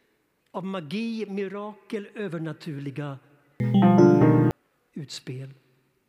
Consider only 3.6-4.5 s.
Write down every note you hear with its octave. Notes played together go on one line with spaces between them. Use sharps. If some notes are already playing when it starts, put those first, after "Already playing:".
Already playing: B2 G#3
G3
F3
D3 F4
B2 D#3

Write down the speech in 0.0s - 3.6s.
av magi, mirakel, övernaturliga